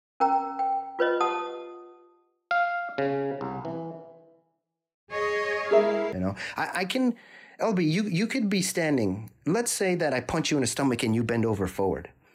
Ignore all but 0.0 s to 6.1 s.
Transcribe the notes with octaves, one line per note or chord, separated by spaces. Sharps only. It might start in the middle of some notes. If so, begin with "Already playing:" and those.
C#4 A#4 G5 A#5
G5
F4 B4 C#5 D#5
G4 F#5 A5 D#6
F5
C#3
C2
E3
G#4 C#5 D#5
G#3 E4 G#4 A#4 E5 F5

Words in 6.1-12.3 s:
You know, I, I can, LB, you, you could be standing. Let's say that I punch you in the stomach and you bend over forward.